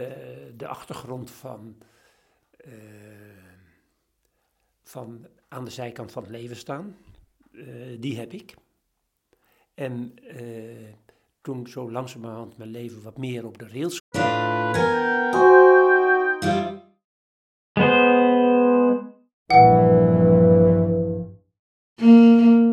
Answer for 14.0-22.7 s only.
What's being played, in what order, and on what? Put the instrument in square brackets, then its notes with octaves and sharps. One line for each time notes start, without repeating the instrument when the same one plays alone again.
[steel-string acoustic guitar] A2 D4 F4 [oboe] B4
[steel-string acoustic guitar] B3 A#4 [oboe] G#5
[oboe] G5
[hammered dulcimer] D#4 C5 [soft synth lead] F#4 [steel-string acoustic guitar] G#5
[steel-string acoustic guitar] G3 E4 F4
[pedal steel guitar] G#3 B3 C5
[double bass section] A#1 G2 [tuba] E3 [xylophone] F#5
[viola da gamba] A#3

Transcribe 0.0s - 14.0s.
de achtergrond van van aan de zijkant van het leven staan. Die heb ik. En toen zo langzamerhand mijn leven wat meer op de rails